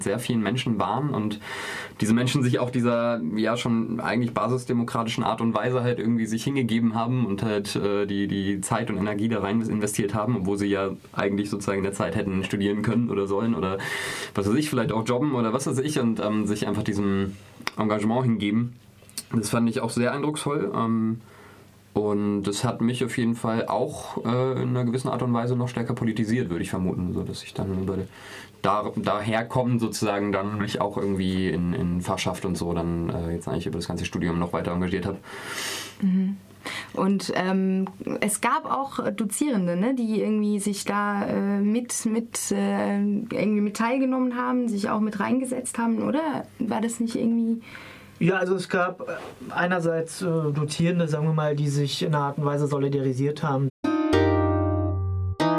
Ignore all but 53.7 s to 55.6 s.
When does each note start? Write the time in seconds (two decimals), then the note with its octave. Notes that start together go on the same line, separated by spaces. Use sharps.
53.84 D4 D#4 F4
54.13 F#2 G4 A#4
55.40 E3 D#4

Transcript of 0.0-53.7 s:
sehr vielen Menschen waren und diese Menschen sich auch dieser ja schon eigentlich basisdemokratischen Art und Weise halt irgendwie sich hingegeben haben und halt äh, die, die Zeit und Energie da rein investiert haben, obwohl sie ja eigentlich sozusagen in der Zeit hätten studieren können oder sollen oder was weiß ich, vielleicht auch jobben oder was weiß ich und ähm, sich einfach diesem Engagement hingeben. Das fand ich auch sehr eindrucksvoll. Ähm, und das hat mich auf jeden Fall auch äh, in einer gewissen Art und Weise noch stärker politisiert, würde ich vermuten. So dass ich dann über da, daher kommen sozusagen dann mich auch irgendwie in, in Fachschaft und so dann äh, jetzt eigentlich über das ganze Studium noch weiter engagiert habe. Mhm. Und ähm, es gab auch Dozierende, ne, die irgendwie sich da äh, mit, mit, äh, irgendwie mit teilgenommen haben, sich auch mit reingesetzt haben, oder? War das nicht irgendwie ja, also es gab äh, einerseits äh, Dozierende, sagen wir mal, die sich in einer Art und Weise solidarisiert haben,